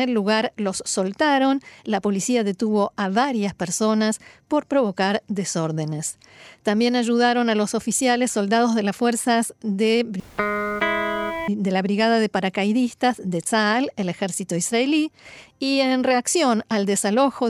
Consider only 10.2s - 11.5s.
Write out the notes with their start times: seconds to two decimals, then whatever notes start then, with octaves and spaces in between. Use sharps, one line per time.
10.39 G#3
10.81 G#3 E4